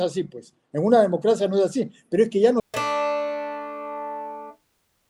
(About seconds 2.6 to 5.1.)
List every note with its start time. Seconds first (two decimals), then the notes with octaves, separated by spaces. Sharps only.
2.74 A3 D4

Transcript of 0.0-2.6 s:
así, pues. En una democracia no es así. Pero es que ya no